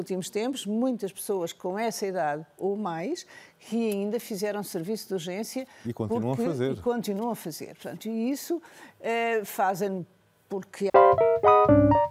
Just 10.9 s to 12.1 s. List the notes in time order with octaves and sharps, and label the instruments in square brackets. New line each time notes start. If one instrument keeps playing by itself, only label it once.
[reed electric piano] G4 C5 D5 F5 B5 C6
A#4 E5
G#4 D#5 F#5 B5 D#6
C2 G#2 C#4 D4 D5
D5 A#5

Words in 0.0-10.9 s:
últimos tempos, muitas pessoas com essa idade ou mais que ainda fizeram serviço de urgência. E continuam porque, a fazer. E continuam a fazer. Portanto, e isso eh, fazem porque